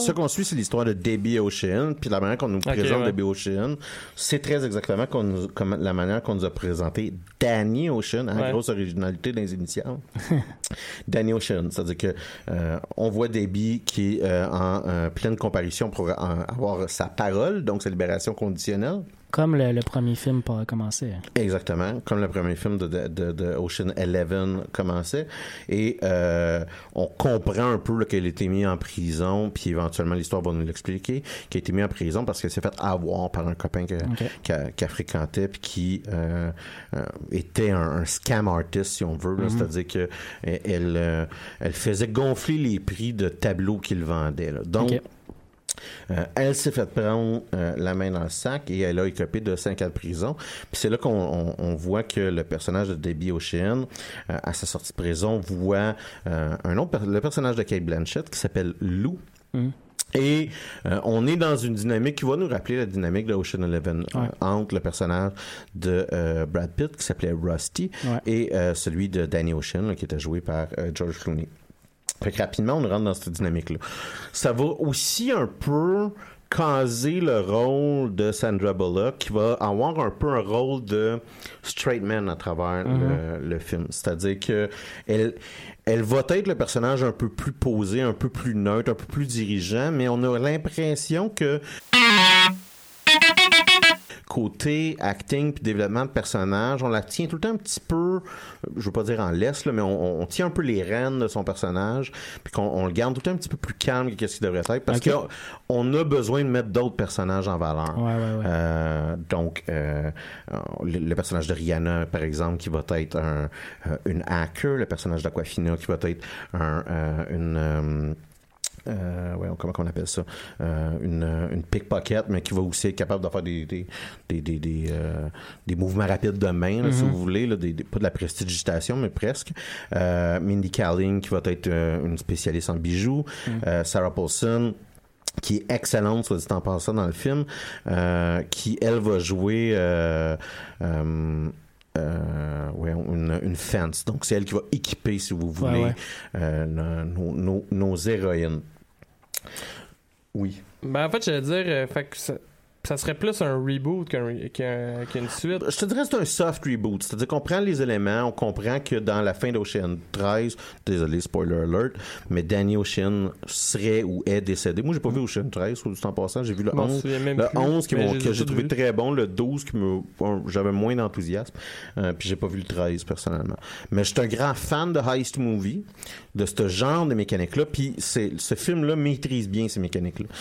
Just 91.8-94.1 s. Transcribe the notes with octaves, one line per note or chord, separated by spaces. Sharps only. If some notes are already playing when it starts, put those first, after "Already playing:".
B3
A#3
G#3
F#3
D#4
E4
F#4
E4
F#4
E4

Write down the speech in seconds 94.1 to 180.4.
côté acting puis développement de personnage, on la tient tout le temps un petit peu, je veux pas dire en laisse, là, mais on, on tient un peu les rênes de son personnage, puis qu'on on le garde tout le temps un petit peu plus calme que ce qu'il devrait être, parce qu'on on a besoin de mettre d'autres personnages en valeur. Ouais, ouais, ouais. Euh, donc, euh, le, le personnage de Rihanna, par exemple, qui va être un, euh, une hacker, le personnage d'Aquafina qui va être un, euh, une... euh, ouais, comment on appelle ça? Euh, une, une pickpocket mais qui va aussi être capable de faire des des des des, des, euh, des mouvements rapides de main là, si vous voulez là, des, des- pas de la prestidigitation mais presque Mindy Kaling qui va être une spécialiste en bijoux euh, Sarah Paulson qui est excellente, soit dit en passant, dans le film, euh, qui, elle, va jouer euh, euh, euh, ouais, une, une fence. Donc, c'est elle qui va équiper, si vous voulez, Ouais, ouais. nos, nos, nos héroïnes. Oui. Ben, en fait, j'allais dire, euh, fait que ça, ça serait plus un reboot qu'un re- qu'un- qu'une suite. Je te dirais que c'est un soft reboot. C'est-à-dire qu'on prend les éléments, on comprend que dans la fin d'Ocean 13, désolé, spoiler alert, mais Danny Ocean serait ou est décédé. Moi, j'ai pas vu Ocean 13, soit dit en passant, j'ai vu le m'en 11. souviens même Le plus, 11 qui que ai j'ai trouvé très bon, le 12 qui me bon, j'avais moins d'enthousiasme, euh, puis j'ai pas vu le 13 personnellement. Mais je suis un grand fan de heist movie, de ce genre de mécanique là, puis ce film là maîtrise bien ces mécaniques là.